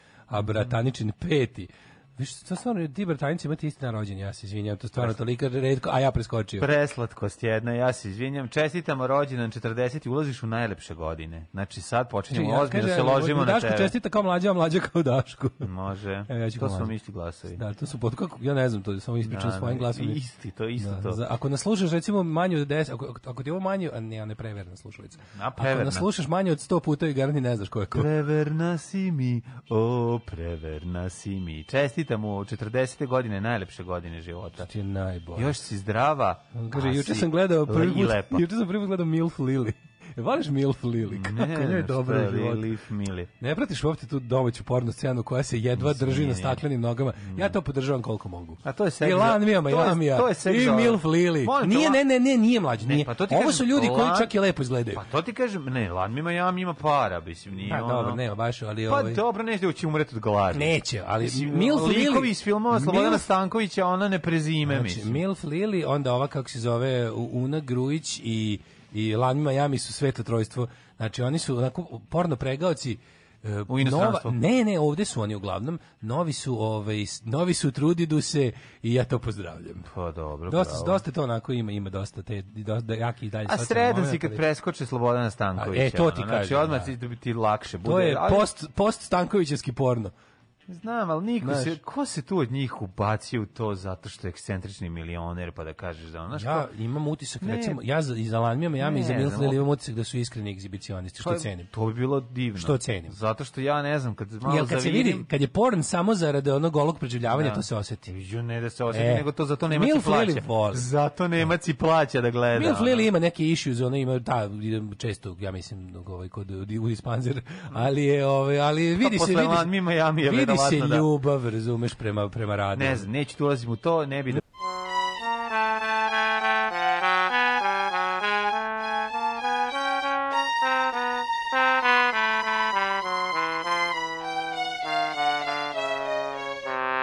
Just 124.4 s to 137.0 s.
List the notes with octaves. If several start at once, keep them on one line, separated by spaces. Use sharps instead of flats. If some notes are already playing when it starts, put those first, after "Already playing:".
F#3 C6
B5
A#3 A#5
A3 A5
A3 A5
A3 G#5
A3 G5
F3 F#5
F#3 G5
B3 G#5
G3
F#3
G#3 G#5
A3
G#5
A#3 A5
B3 G#5
C#4 G5
C#4
A#5
C4
B3 A#5
C4
B3 C6
A3 B5
A3
G3
F#3 C6
E3
F3 C6
E3 B5
G5
F#5
D#3 F5
D3 F#5
D3 F5
C#3 E5
D#5
C#5
C3